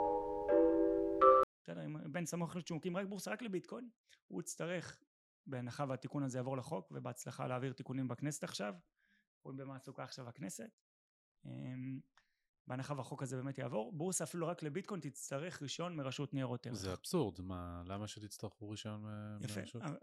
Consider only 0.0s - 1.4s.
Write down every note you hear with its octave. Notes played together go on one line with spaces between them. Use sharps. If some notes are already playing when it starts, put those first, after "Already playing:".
Already playing: D#4 G#4 B4 D5 G#5 A#5
E4 G4 B4 D5
G4 C5 D6 E6